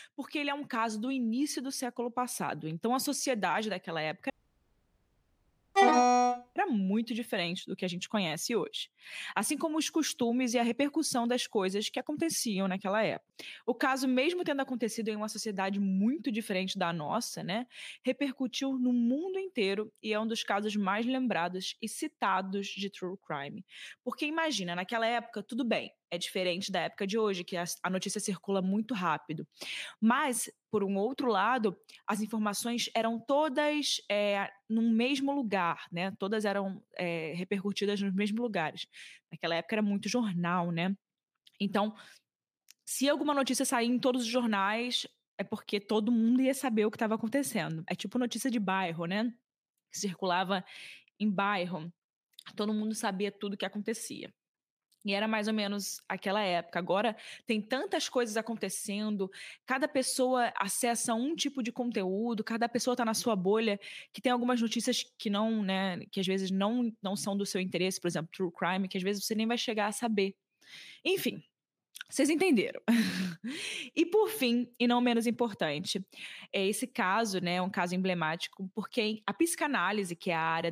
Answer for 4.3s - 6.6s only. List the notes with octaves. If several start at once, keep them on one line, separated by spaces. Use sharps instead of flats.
G4
B3
D#4
B3